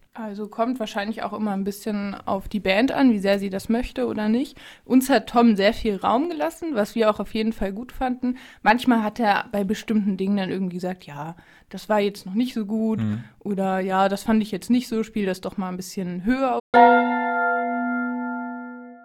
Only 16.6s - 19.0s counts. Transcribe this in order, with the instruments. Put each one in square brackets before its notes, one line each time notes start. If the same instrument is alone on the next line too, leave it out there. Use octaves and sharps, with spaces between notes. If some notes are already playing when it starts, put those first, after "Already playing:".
[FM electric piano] B3 [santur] F5 A5 A#5